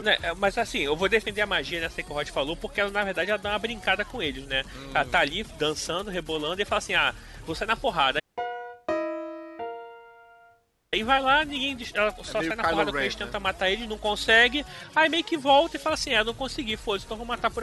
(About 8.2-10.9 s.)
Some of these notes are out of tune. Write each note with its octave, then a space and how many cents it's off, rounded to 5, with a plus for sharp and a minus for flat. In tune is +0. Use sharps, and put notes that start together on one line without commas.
B4 -35 F5 +45
E4 +0 D#5 +0
A#4 +0 F5 -10